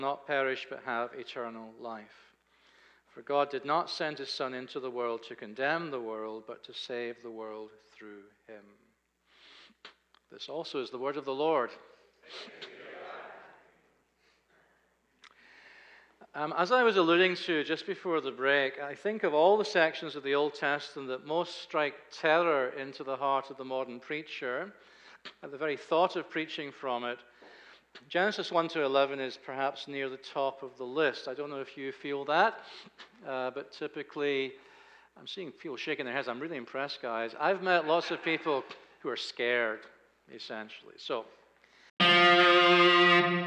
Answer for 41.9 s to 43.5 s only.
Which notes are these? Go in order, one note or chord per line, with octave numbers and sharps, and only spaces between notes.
F3